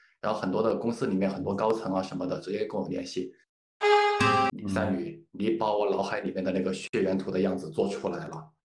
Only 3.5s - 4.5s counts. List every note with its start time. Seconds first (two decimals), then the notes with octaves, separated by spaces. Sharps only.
3.81 G#4
4.20 C4 G4